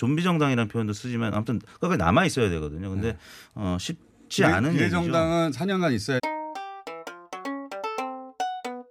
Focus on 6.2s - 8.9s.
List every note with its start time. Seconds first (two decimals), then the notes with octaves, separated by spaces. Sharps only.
6.23 D#4
6.55 G4
6.87 E3
7.07 F3
7.33 F#3
7.45 C#4
7.71 G3
7.84 A4
7.98 C4
8.40 F#5
8.65 B3